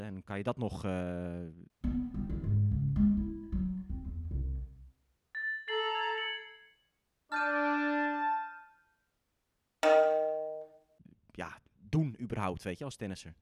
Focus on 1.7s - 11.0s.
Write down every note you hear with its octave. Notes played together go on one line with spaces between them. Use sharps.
B3
G3
E3
G#2
C#2
G#3
E4
F#3
C4
E2
C2
A6
A4 A#5 A6 C7 F#7
G#6
C#7 F#7
D4 A5 F6 G6 D#7
D#3